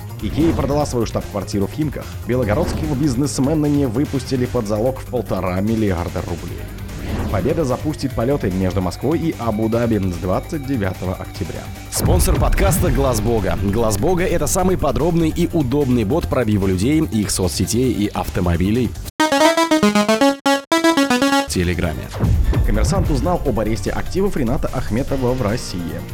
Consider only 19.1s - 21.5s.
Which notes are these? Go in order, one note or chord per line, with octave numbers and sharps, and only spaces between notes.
D#4
C#4
D#4
E4
E4
D#4
G#3
G#3
A3
C#4
C#4
E4
E4
C#4
B3
C#4
C#4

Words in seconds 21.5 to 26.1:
Телеграме. Коммерсант узнал об аресте активов Рената Ахметова в России.